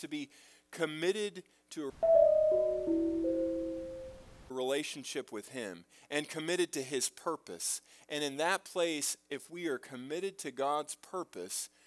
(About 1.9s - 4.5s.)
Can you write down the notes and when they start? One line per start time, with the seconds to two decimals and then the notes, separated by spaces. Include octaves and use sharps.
2.03 E5
2.14 D5 D#5
2.52 F#4
2.87 E4
3.24 C5